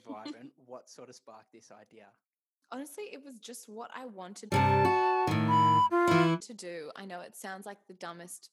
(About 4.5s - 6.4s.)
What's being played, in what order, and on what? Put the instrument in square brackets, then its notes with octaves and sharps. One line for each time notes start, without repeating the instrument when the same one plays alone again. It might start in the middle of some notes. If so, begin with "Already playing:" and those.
[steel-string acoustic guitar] G2 C3 G3 [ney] A5
[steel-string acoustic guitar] F#4
A2 D#3
[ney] B5
F4
[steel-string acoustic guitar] E3 E4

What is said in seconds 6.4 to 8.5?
to do. I know it sounds like the dumbest,